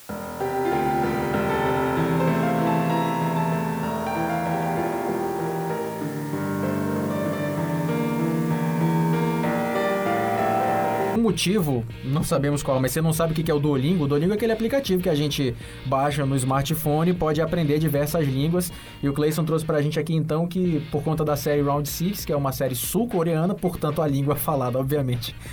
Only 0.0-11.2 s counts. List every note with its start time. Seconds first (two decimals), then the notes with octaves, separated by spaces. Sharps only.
0.09 E1
0.40 C3 G4
0.65 F4
0.72 D2 G4
1.03 E1 G4
1.34 E1
1.49 A4
1.65 C3
1.97 E2
2.20 C5
2.27 A3
2.43 F5
2.58 E3
2.67 A5
2.89 E4 A#5
3.21 E2
3.36 A5
3.52 A3
3.83 E1 A#5
4.07 G5
4.15 E3
4.29 F5
4.45 E2
4.53 G4
4.76 E1 F4
5.07 E1 G4
5.39 E3 A#4
5.69 A1 A#4
6.01 D3
6.33 G2
6.63 A3 C5
6.86 A#4
6.95 A1
7.10 D5
7.26 D3
7.33 D5
7.57 E2
7.89 A#3
8.19 E3
8.50 E2
8.81 E2
9.13 A#3
9.43 A#1
9.74 G3 D5
10.06 A2 F5
10.37 A#1 E5
10.60 C5
10.68 A#1
10.84 A#4
11.00 G3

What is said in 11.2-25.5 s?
motivo, não sabemos qual, mas você não sabe o que é o Duolingo. O Duolingo é aquele aplicativo que a gente baixa no smartphone e pode aprender diversas línguas. E o Clayson trouxe pra gente aqui então que, por conta da série Round Six, que é uma série sul-coreana, portanto a língua falada, obviamente,